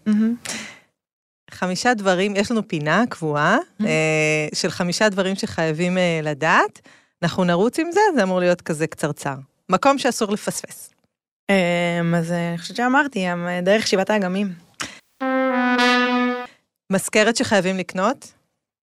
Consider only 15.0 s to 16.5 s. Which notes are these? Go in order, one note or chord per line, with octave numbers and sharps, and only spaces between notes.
C4
B3
B3
B3